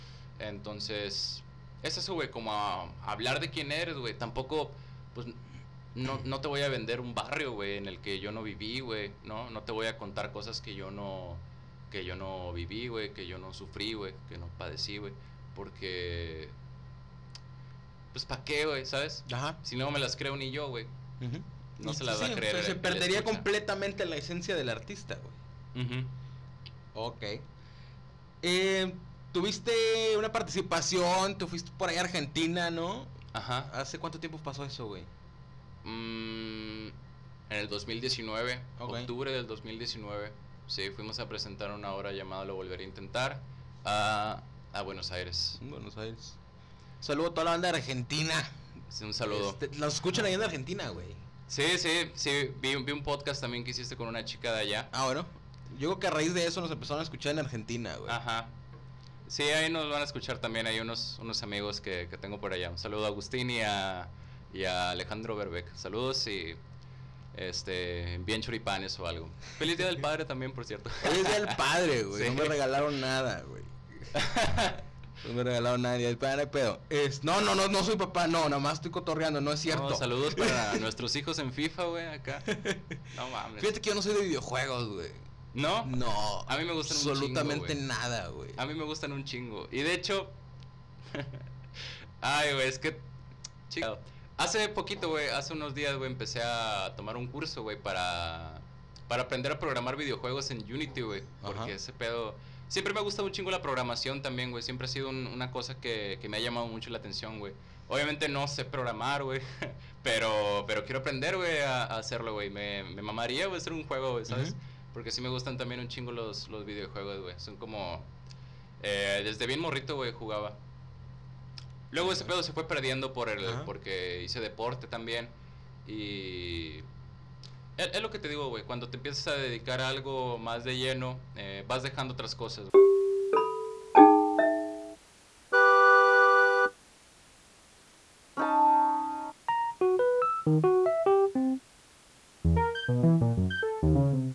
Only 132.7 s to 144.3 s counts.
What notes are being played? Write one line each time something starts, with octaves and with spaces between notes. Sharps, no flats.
G4
A4 B5
D#4 G#4 G5 A5
E5
G4 B4 D6 F#6
C#4 D#4 A5
A#5
F#4
B4
E6
D#3
F#4
E5
G4
C4
E2
A#4
G6
B2
E3
A#2
F#2
G6
A4
D#2
C#3
C3